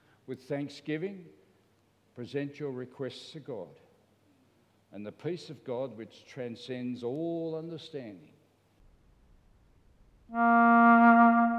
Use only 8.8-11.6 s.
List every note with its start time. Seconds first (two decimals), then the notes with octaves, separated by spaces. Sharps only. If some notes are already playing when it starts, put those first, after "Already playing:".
10.32 A#3